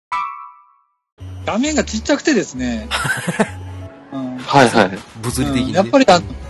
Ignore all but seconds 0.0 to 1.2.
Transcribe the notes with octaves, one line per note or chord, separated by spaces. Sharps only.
B5 C#6 D6 E6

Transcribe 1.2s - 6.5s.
画面がちっちゃくてですね。うんはいはい。物理的に、ねうんやっぱりあの、